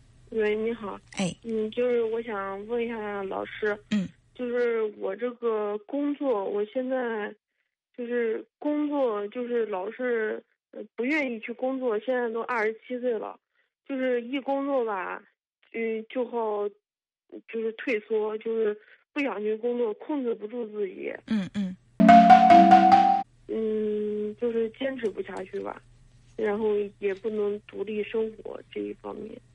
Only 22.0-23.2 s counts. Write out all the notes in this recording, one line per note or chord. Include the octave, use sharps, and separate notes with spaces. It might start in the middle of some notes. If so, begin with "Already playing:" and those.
Already playing: F#3 A3 C#4
F5
F#5
G3 C4 E4 F5
F#5
G5